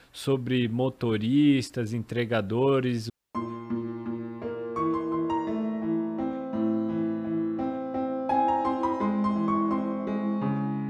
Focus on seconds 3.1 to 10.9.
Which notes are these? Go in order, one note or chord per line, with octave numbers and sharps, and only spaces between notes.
A#2 C6
A#2
A#2
A#3
E3 C#6
C6
E3 C6
A#5
A3
E3
C4
A2
E3
E3
C4
C4
C4 G#5
A#5
C4 C6
B5
G#3 C6
C6
E3
C#6
C4 C6
G#3
C#3